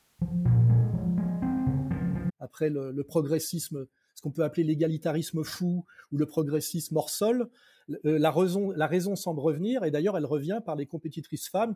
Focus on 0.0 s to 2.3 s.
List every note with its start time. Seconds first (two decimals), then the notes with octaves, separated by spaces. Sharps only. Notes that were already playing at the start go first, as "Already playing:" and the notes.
0.21 F3
0.45 A#2
0.70 G#3
0.93 F3
1.18 G#3
1.42 C4
1.66 C#3
1.91 F3
2.15 F3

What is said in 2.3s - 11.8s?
après le, progressisme, ce qu'on peut appeler l'égalitarisme fou ou le progressisme hors sol. Euh, la raison, la raison semble revenir, et d'ailleurs elle revient par les compétitrices femmes